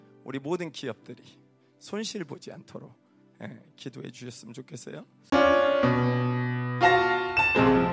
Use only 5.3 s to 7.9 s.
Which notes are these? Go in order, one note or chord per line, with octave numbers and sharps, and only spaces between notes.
C#4 D4 F4
B2
F4 F#4 F5 A5 A#6
A5 E7
A#1 C3 G#3 C5
F3